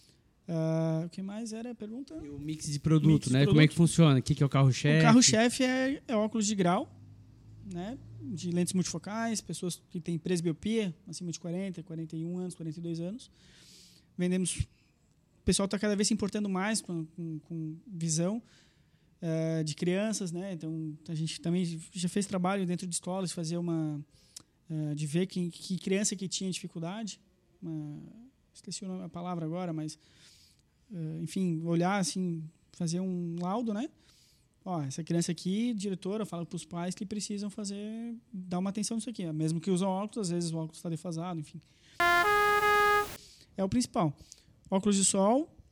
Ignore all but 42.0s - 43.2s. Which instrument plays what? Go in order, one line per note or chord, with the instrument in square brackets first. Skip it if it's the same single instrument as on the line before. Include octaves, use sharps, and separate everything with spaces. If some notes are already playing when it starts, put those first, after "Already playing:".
Already playing: [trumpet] F4
G#4
G#4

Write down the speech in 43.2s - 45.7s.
É o principal. Óculos de sol